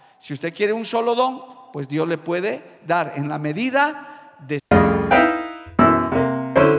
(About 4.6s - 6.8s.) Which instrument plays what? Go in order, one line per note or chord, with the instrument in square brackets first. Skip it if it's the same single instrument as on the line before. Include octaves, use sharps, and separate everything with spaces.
[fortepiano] C2 F2 A2 C#3 F4 D#5
D#4 E4 B4 E5 F5 G5
F#2 B2 E3 E4 E6
C3 A#3
D3 F#3 C#4 E4 C5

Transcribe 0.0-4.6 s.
Si usted quiere un solo don, pues Dios le puede dar en la medida de